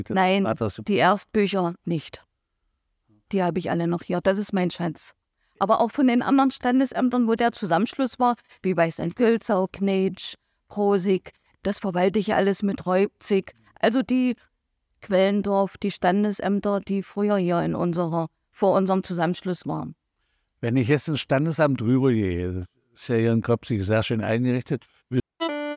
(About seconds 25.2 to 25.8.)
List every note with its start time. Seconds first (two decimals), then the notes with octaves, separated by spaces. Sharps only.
25.41 E4
25.49 D4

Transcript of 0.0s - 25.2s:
Nein, die Erstbücher nicht. die habe ich alle noch hier. Das ist mein Schatz. Aber auch von den anderen Standesämtern, wo der Zusammenschluss war, wie bei St. Gülzau, Knetsch, Prosig, das verwalte ich alles mit Reupzig. Also die Quellendorf, die Standesämter, die früher hier in unserer, vor unserem Zusammenschluss waren. Wenn ich jetzt ins Standesamt rübergehe, ist ja hier in Kopzig sehr schön eingerichtet, wie